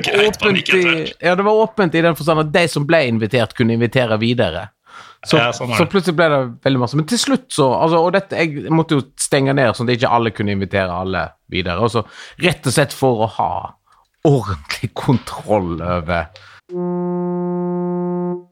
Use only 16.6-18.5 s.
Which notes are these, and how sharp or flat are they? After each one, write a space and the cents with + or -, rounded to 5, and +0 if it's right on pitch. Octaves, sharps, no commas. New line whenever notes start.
F3 +25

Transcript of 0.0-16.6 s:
åpent i, ja, det var åpent i den forstand at de som ble invitert, kunne invitere videre. Så, Ja, sånn så plutselig ble det veldig masse. Men til slutt så altså, Og dette, jeg måtte jo stenge ned sånn at ikke alle kunne invitere alle videre. Og så rett og slett for å ha ordentlig kontroll over